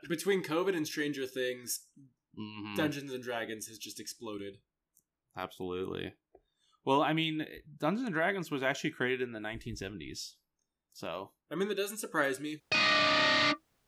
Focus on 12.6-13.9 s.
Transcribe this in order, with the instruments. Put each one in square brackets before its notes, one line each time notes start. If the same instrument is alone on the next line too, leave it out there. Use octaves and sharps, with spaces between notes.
[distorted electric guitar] D4 D#5